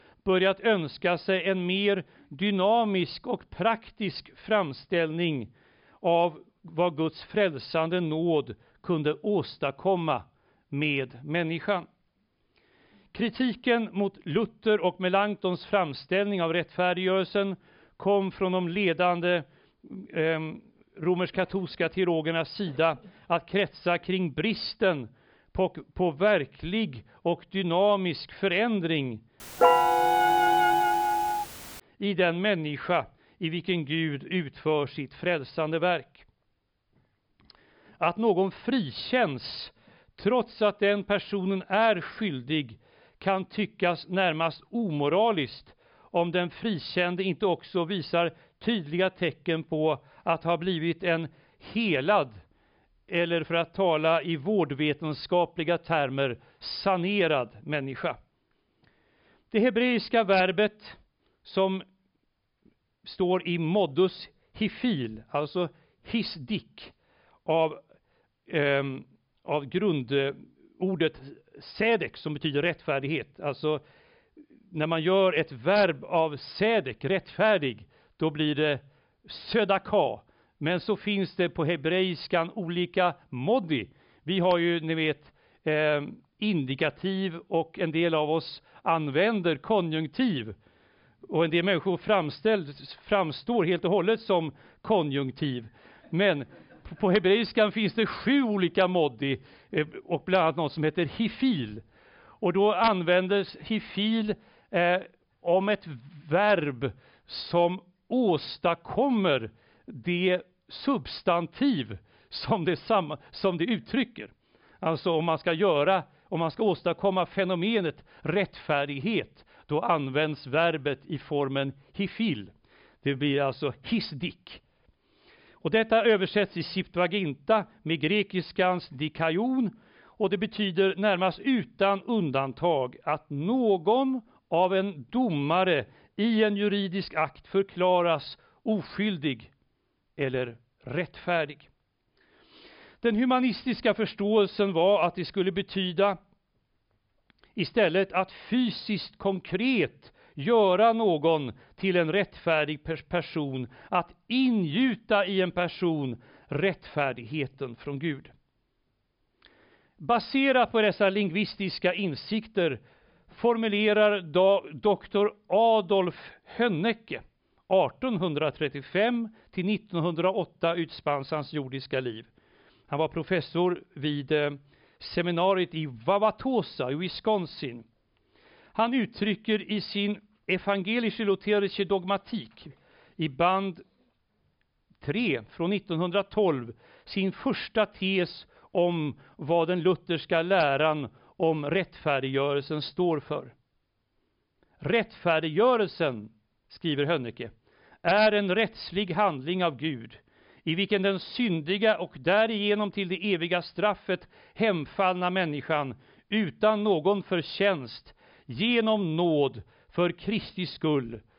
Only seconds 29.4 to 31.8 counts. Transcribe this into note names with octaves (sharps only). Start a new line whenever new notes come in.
F4 B4 F5 F#5 G#5 B5